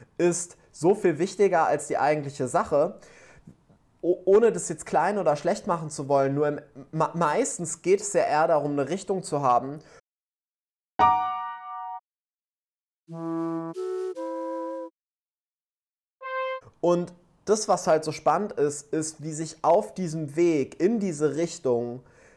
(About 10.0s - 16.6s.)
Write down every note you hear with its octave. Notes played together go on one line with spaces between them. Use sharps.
F#5 A#5 D6
E3 E4
F#4 A4
E4 C5
C5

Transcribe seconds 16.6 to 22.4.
Und das, was halt so spannend ist, ist, wie sich auf diesem Weg in diese Richtung